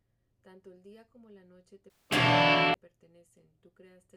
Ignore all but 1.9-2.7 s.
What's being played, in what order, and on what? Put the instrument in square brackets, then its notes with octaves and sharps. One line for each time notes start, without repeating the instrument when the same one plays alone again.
[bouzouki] B2 D3 C#5 [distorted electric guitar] E3 E4 [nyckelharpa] D4 [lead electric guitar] A4 F5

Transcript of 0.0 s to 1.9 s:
Tanto el día como la noche te